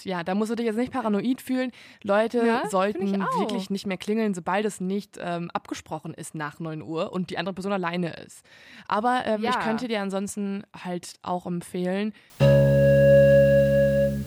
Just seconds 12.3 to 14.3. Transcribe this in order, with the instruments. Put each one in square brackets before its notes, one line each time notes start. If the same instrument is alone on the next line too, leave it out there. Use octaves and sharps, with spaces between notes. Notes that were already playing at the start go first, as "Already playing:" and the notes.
[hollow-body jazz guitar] C#2 [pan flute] C#5